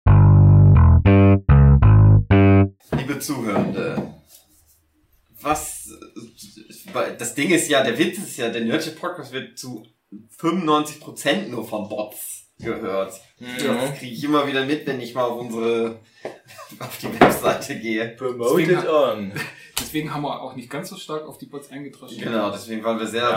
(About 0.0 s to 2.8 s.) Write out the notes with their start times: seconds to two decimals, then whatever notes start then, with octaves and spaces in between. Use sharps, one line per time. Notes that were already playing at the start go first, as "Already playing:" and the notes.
0.07 G1
0.75 E1
1.06 G2
1.49 C#2
1.82 G#1
2.31 G2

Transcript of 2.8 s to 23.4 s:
liebe Zuhörende. Was, äh, das Ding ist ja, der Witz ist ja, der Nerdship Podcast wird zu 95% nur von Bots gehört. Das kriege ich immer wieder mit, wenn ich mal auf unsere, auf die Webseite gehe. Promoted on. Deswegen haben wir auch nicht ganz so stark auf die Bots eingedroschen. Genau, deswegen waren wir sehr Ja.